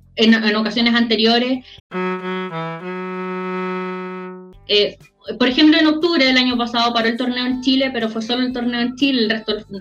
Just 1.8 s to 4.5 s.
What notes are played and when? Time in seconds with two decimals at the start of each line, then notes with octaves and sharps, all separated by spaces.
1.92 F#3
2.22 F#3
2.52 E3
2.83 F#3